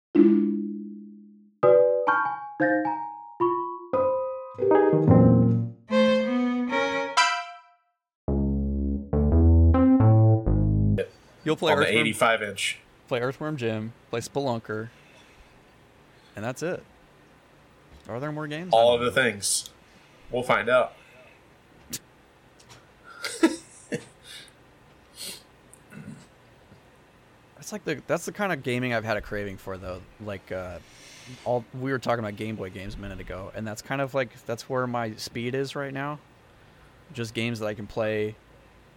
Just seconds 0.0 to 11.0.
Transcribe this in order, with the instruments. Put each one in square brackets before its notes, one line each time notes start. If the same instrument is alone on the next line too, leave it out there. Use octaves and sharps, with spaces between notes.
[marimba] G#3 D4 E4 F4
[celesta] F#4 B4 D5 G#5 D#6
G#5 A5 B5 C#6 F6 G6
G#5
D#4 C5 F5 G6 A6 A#6
G#5 A#5
F4 B5 C#6
[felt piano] C5 B5 D#6
G4 A#4 B4
[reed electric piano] D#4 G#4
D#3
[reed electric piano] E2 C4 [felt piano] A#2 F#3 C#4
[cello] A3 C5
B3
C#4 A#4
[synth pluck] F5 B5 E6 G6 D7
[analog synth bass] C#2
D2
E2
C4
A2
G#1